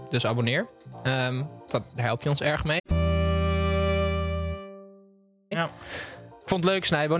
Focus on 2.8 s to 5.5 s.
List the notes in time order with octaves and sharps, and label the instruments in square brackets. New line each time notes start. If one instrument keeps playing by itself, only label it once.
[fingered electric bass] E2 [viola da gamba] G3 D5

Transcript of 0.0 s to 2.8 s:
Dus abonneer. Ehm, dat, daar help je ons erg mee.